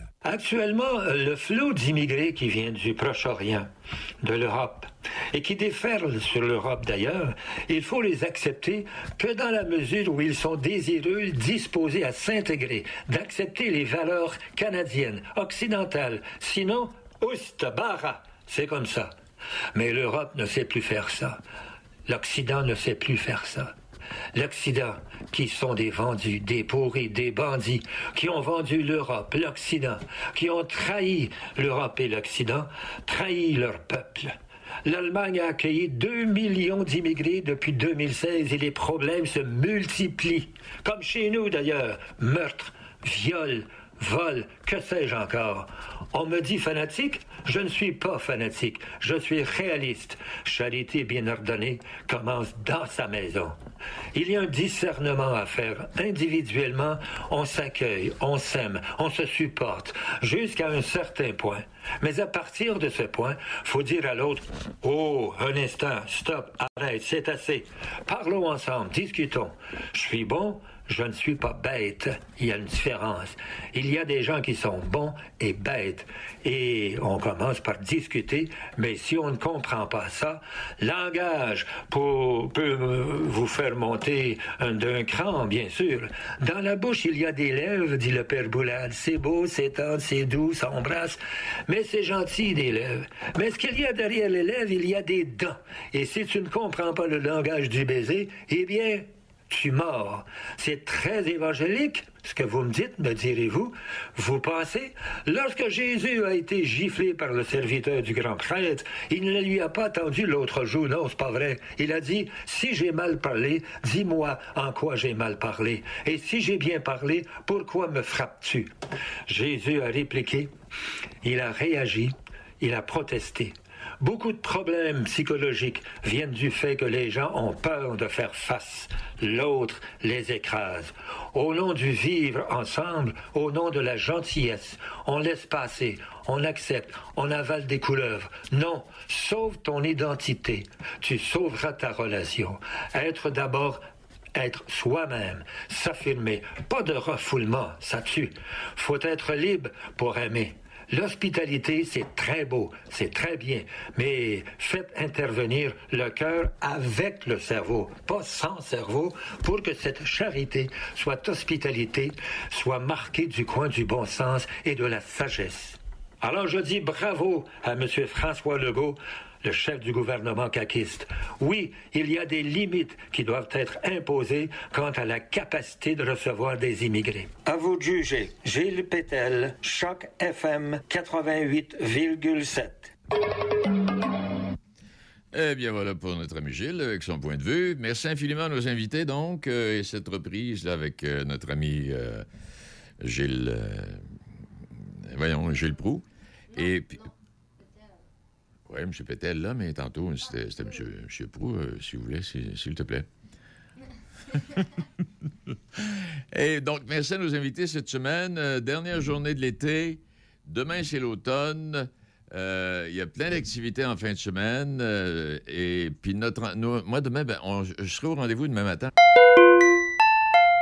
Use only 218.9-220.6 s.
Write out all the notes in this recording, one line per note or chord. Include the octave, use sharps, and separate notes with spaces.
F5
B4
F4
B6
A5
F5